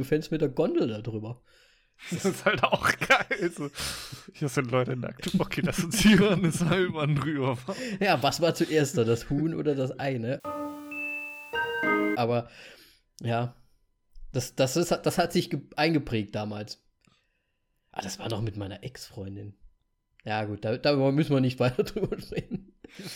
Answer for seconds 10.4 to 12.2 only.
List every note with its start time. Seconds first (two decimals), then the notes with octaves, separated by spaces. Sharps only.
10.45 D4 D#6
10.91 E7
11.53 A#4 A#5 G6 F7
11.83 G#3 D#4 D#6 C7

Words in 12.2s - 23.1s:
Aber ja, das, das, ist, das hat sich ge- eingeprägt damals. Ah, das war noch mit meiner Ex-Freundin. Ja, gut, da, darüber müssen wir nicht weiter drüber sprechen.